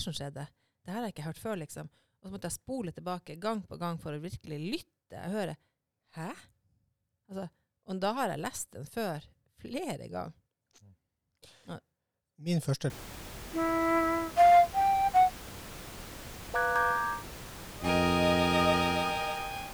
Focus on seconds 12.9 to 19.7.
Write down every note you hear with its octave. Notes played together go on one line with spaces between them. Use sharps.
E4
F5
G5
F#5
B4 F5 A#5 D6 F#6 G#6
A#5 D6 G6 G#6
F2 A#4 D#5 G5 G#5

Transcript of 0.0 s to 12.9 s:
som skjedde? Det her har jeg ikke hørt før, liksom. Og så måtte jeg spole tilbake gang på gang for å virkelig lytte. Jeg hører Hæ? Altså, og da har jeg lest den før flere ganger. Min første